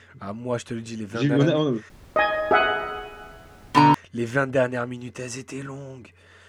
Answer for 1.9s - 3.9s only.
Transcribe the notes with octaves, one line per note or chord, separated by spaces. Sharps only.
D#5 G#5
G#4 E5 F#5
B2 D3 A#5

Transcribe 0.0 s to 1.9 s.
Ah, moi, je te le dis, les 20, dernières...